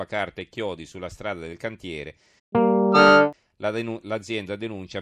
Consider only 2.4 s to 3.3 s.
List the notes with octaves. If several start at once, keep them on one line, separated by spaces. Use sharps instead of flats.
G3 A#3
D3 D#6 F6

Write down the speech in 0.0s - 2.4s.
carta e chiodi sulla strada del cantiere,